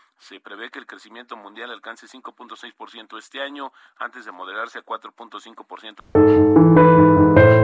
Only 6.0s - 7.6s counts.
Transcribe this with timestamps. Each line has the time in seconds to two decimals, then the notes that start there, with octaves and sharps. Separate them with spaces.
6.15 G#2 A4
6.36 G#2
6.56 E3
6.76 E3 B4
6.97 G#2
7.16 G#2
7.36 A2 C5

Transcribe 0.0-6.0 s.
Se prevé que el crecimiento mundial alcance 5.6% este año, antes de moderarse a 4.5%